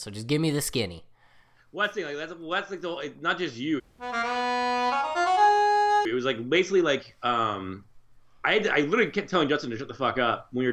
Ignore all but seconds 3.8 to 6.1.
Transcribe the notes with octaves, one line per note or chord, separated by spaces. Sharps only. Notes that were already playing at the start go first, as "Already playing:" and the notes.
B3
A#3
B3
C#4
D#4
F4
F#4
G#4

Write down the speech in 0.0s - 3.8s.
So just give me the skinny. well, that's the. Like, that's, well, that's like the it- not just you.